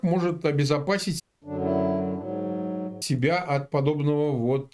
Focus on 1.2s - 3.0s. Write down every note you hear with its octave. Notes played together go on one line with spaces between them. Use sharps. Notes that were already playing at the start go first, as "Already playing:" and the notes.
F#2 D3 F#3 D4
E4
G#2 F#3 D4